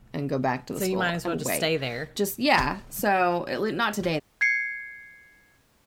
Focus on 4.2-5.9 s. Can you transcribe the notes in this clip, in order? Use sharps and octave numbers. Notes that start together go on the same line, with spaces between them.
G#6 C7 C#7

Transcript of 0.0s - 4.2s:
and go back to the school. So school you might as well just wait. stay there. just yeah so not today